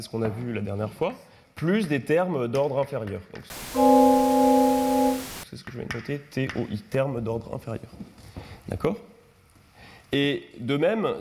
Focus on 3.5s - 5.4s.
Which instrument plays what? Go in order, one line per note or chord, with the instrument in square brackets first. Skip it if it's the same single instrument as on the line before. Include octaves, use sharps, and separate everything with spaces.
[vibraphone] C4 B4 C5 D5 G#5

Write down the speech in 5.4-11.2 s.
c'est ce que je vais noter, TOI, termes d'ordre inférieur. D'accord? Et de même,